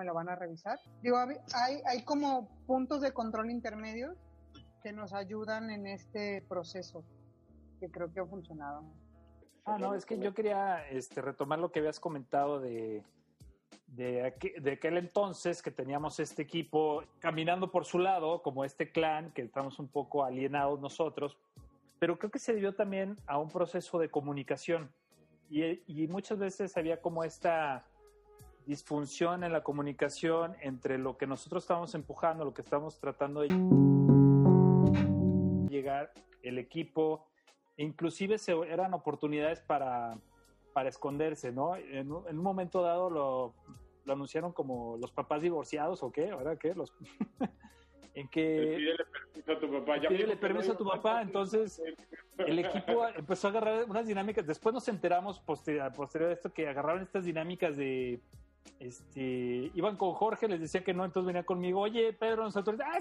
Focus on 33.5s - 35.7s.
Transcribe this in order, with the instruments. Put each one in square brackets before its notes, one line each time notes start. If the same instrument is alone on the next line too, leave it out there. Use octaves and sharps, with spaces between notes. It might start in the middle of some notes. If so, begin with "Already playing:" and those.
Already playing: [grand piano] F#3
C#3
C#3
F#3
G2
F#3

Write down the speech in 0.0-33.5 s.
lo van a revisar. Digo, hay, hay como puntos de control intermedios que nos ayudan en este proceso, que creo que ha funcionado. Ah, no, es que yo quería este, retomar lo que habías comentado de, de, aquel entonces que teníamos este equipo caminando por su lado, como este clan, que estamos un poco alienados nosotros, pero creo que se debió también a un proceso de comunicación. Y, y muchas veces había como esta disfunción en la comunicación entre lo que nosotros estábamos empujando, lo que estábamos tratando de